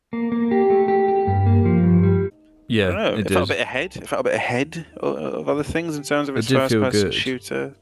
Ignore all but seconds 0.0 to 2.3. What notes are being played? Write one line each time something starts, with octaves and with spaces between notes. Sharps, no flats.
A#3
A#3
G4
A3
G4
G4
G2
A#3
F3
G2
G3